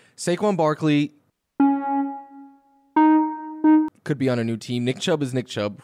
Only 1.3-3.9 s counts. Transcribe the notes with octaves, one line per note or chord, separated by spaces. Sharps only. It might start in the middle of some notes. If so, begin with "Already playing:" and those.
C#4
D#4
D#4